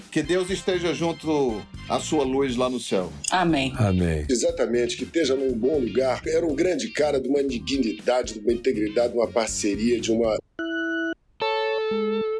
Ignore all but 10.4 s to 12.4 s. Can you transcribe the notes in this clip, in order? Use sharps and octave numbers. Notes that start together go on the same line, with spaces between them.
E4 F#6
A4 C#5
G#3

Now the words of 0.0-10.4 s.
Que Deus esteja junto à sua luz lá no céu. Amém. Amém. Exatamente, que esteja num bom lugar. Era um grande cara de uma dignidade, de uma integridade, de uma parceria, de uma,